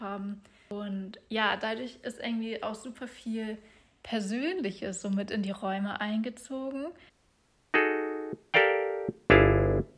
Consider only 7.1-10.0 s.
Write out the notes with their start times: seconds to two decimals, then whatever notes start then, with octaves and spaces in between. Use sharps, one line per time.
7.74 D#4 F#4 G#4 A4
8.54 G4 A4 A#4 D5 F5 G5
9.30 G1 D4 E4 G#4 F5 A5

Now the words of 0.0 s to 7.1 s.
haben. Und ja, dadurch ist irgendwie auch super viel Persönliches so mit in die Räume eingezogen,